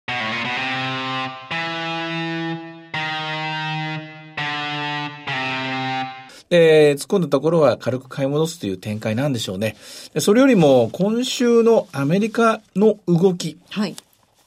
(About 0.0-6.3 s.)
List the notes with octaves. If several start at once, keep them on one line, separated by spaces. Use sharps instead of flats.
B2
A2
A#2
B2
C3
E3
D#3
D3
C#3
C3